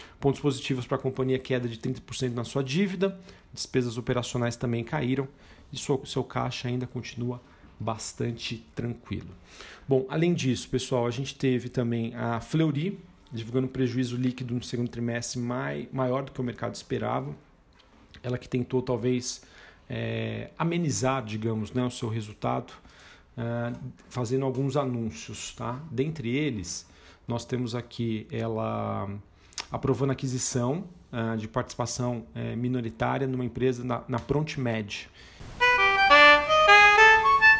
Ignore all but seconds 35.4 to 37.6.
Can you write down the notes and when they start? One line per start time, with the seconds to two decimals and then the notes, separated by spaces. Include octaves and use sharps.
35.61 B4
35.78 G4
35.97 G5
36.10 D4
36.49 D#5
36.68 G#4
36.97 A4
37.24 C#6
37.41 A5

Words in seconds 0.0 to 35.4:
Pontos positivos para a companhia: queda de 30% na sua dívida, despesas operacionais também caíram e seu, seu caixa ainda continua bastante tranquilo. Bom, além disso, pessoal, a gente teve também a Fleury divulgando prejuízo líquido no segundo trimestre mai, maior do que o mercado esperava ela que tentou talvez é, amenizar, digamos, né, o seu resultado, é, fazendo alguns anúncios. Tá? Dentre eles, nós temos aqui ela aprovando a aquisição é, de participação é, minoritária numa empresa na, na ProntMed.